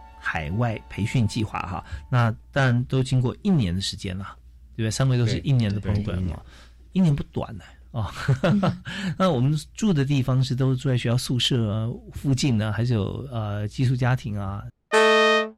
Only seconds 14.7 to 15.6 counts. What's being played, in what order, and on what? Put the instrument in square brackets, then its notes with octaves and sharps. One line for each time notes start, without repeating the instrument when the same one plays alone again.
[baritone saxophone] A3 [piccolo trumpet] D#5